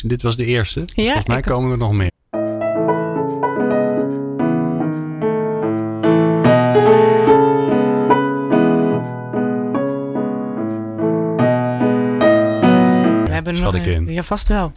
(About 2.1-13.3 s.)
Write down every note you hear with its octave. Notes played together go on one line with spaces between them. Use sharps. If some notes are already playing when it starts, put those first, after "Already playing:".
A2 D#5
E5
E3 A3
B4
C#3 A4
B4
G#3 B3
D#5
C#3
E3 B3
D#3
A3
A2
E3 A3
B2 D#5
G#4
A3 A4
C#3 A4
G#3 B3
C#3 B4
E3 G#3 B3
B2
G#3 B3
C#3 C#5
G#3 B3
A2
E3 A3
B2 D#5
G#3 B3
A2 D#5
F#3 B3
A2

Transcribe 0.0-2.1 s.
En dit was de eerste. Dus Volgens mij komen er nog meer.